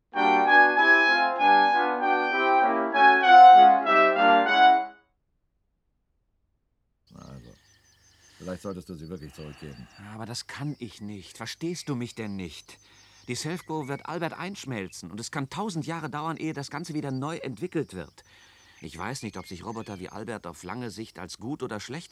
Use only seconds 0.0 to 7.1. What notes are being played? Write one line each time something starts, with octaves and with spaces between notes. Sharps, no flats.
G3 A#3 D4 F#4 G5
B3 D4 F#4 G#5
C4 E4 G4 G#5
A3 C4 F4
G3 B3 D4 G#5
B3 D4 F4
B3 D4 F#4 G5
C4 E4 G4
A#3 C#4 E4 G4
A3 C#4 F#4 G#5
C4 F4 F#5
G#3 C#4 F4
G3 C4 D#4 G4 E5
G3 A#3 D4 F4 F5
G#3 C#4 E4 F#5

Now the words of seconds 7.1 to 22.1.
Also, vielleicht solltest du sie wirklich zurückgeben. Aber das kann ich nicht. Verstehst du mich denn nicht? Die Selfco wird Albert einschmelzen und es kann tausend Jahre dauern, ehe das Ganze wieder neu entwickelt wird. Ich weiß nicht, ob sich Roboter wie Albert auf lange Sicht als gut oder schlecht